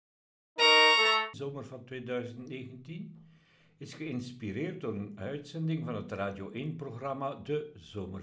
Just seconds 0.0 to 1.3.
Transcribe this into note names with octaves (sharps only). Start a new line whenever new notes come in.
D#4 A#4 A#5 C#6
A3 A4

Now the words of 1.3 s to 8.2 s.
Zomer van 2019, is geïnspireerd door een uitzending van het Radio 1-programma De Zomer